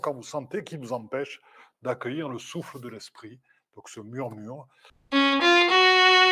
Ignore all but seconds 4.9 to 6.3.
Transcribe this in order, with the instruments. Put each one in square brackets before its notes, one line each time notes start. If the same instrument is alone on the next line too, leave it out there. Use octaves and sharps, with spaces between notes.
[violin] C#4
F4
F#4